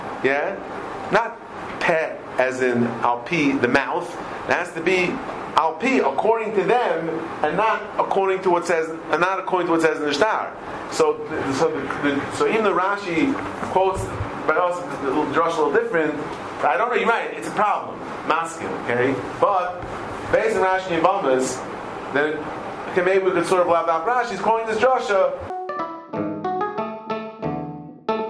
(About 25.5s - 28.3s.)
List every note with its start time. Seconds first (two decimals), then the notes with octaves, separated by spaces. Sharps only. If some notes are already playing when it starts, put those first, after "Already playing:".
Already playing: F#4 F#5
25.69 D5
25.79 E4 E5
26.13 G#2 E3 A3 D4
26.44 F#4
26.61 G#4
26.78 A3 A4
27.10 A3 A4
27.42 E2 D3 A3
28.09 A3 A4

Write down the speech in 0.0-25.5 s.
Yeah, not pet as in al pi the mouth. It has to be alpi according to them and not according to what says and not according to what says in the star. So so the, so even the Rashi quotes but also the drush a little different. I don't know. You're right. It's a problem. Masculine, okay. But based on Rashi and Bamas, then okay, maybe we could sort of laugh out Rashi's calling this drasha.